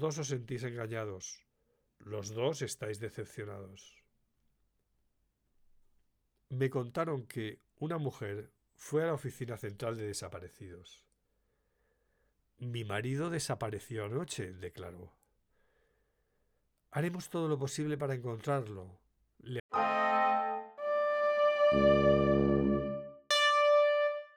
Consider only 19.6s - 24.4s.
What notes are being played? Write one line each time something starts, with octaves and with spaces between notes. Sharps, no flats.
A3 C4 A4 D#5 F5 G5 D#6
D5
C#2
D5